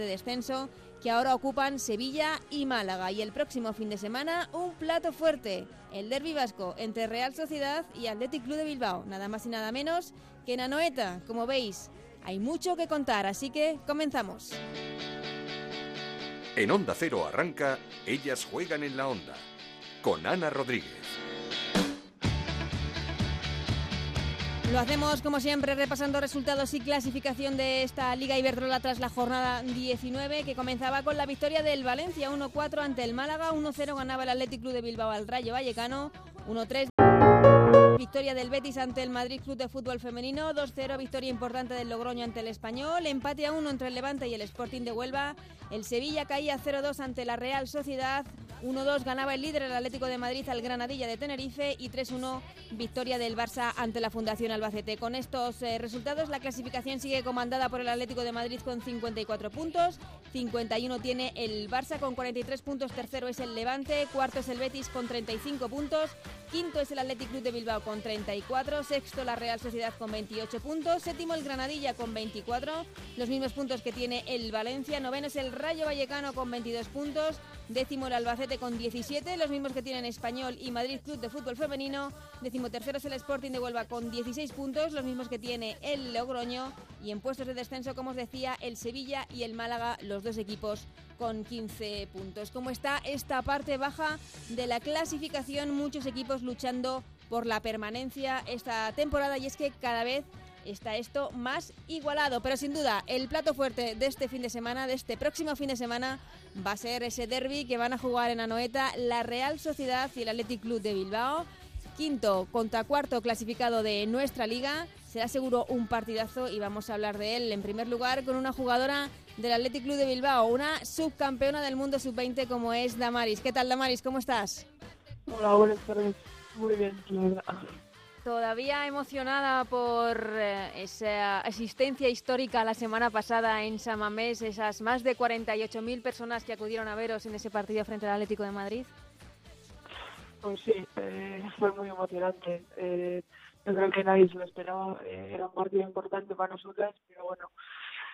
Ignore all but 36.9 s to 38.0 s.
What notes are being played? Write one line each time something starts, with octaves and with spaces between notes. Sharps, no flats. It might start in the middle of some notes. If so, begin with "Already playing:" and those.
A#1 G4
A#1 G#4
A#2 C#5
A#2
C#5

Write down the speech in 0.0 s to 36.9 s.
de descenso que ahora ocupan Sevilla y Málaga. Y el próximo fin de semana un plato fuerte, el derby vasco entre Real Sociedad y Athletic Club de Bilbao, nada más y nada menos que en Anoeta. Como veis, hay mucho que contar, así que comenzamos. En Onda Cero arranca, ellas juegan en la onda, con Ana Rodríguez. Lo hacemos como siempre repasando resultados y clasificación de esta Liga Iberdrola tras la jornada 19 que comenzaba con la victoria del Valencia 1-4 ante el Málaga, 1-0 ganaba el Athletic Club de Bilbao al Rayo Vallecano, 1-3